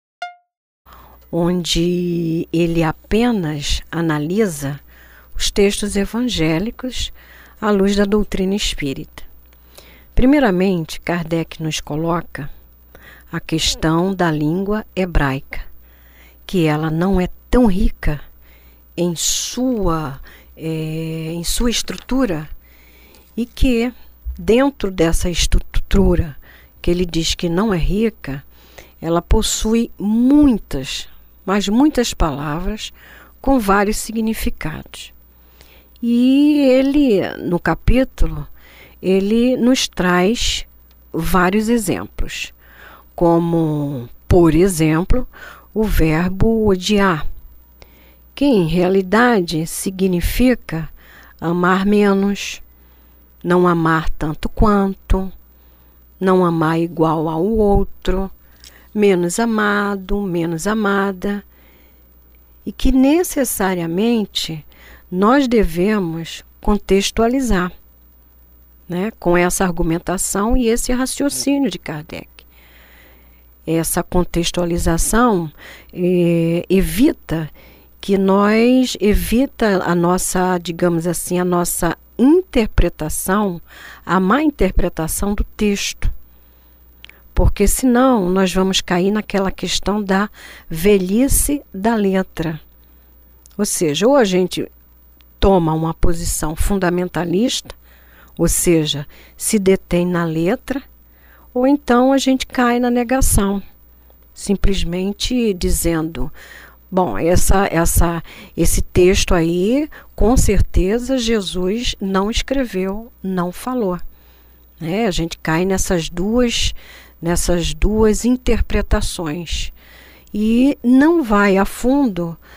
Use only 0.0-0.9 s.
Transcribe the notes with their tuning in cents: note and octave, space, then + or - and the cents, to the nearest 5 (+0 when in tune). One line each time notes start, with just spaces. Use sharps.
F5 +25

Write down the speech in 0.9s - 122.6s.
onde ele apenas analisa os textos evangélicos à luz da doutrina espírita. Primeiramente, Kardec nos coloca a questão da língua hebraica, que ela não é tão rica em sua, é, em sua estrutura e que, dentro dessa estrutura que ele diz que não é rica, ela possui muitas, mas muitas palavras com vários significados. E ele, no capítulo, ele nos traz vários exemplos, como, por exemplo, o verbo odiar, que em realidade significa amar menos, não amar tanto quanto, não amar igual ao outro, menos amado, menos amada, e que necessariamente nós devemos contextualizar né, com essa argumentação e esse raciocínio de Kardec. Essa contextualização eh, evita que nós evita a nossa, digamos assim, a nossa interpretação, a má interpretação do texto. Porque senão nós vamos cair naquela questão da velhice da letra. Ou seja, ou a gente toma uma posição fundamentalista, ou seja, se detém na letra, ou então a gente cai na negação, simplesmente dizendo: bom, essa, essa, esse texto aí, com certeza Jesus não escreveu, não falou. É, a gente cai nessas duas, nessas duas interpretações e não vai a fundo